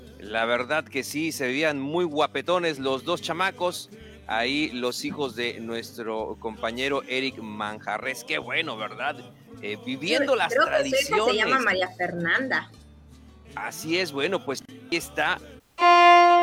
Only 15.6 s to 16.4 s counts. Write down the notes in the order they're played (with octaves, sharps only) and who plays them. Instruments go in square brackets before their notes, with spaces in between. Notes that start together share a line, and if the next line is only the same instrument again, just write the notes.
[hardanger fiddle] F4